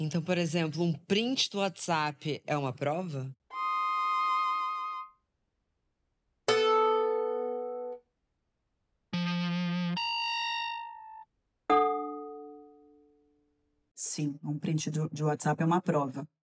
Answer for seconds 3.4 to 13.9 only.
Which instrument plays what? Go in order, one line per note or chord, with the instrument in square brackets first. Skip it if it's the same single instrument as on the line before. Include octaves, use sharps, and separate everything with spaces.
[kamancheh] C6 D#6
[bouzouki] B3 A4
[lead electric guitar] F3
A5 A#5
[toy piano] D4 A4 F#5 D#6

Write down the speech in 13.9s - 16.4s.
Sim, um print de WhatsApp é uma prova.